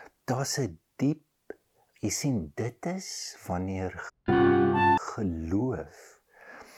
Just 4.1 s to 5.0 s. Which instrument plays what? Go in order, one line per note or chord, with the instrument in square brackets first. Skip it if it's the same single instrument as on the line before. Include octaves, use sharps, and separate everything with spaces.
[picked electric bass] G2 C3 G3 [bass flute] C#4 [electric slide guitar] F4 G4 [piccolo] F#5
[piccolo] F#5
A5